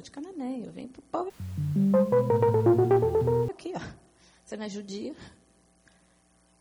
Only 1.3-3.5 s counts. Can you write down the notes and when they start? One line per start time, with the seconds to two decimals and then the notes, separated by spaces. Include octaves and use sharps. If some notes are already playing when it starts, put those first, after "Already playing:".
1.40 F#2
1.58 D3
1.76 G3
1.94 G#3 C5
2.12 B2 B4
2.30 A2 A#4
2.42 A#4
2.48 A2
2.54 A4
2.66 A#2 F4
2.78 F#4
2.85 A#2
2.91 G4
3.02 E2 A4
3.15 A4
3.21 B2
3.27 A#4